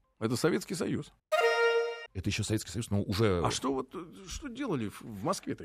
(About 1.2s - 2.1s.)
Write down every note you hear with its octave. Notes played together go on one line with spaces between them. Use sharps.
D#5
F5
A#4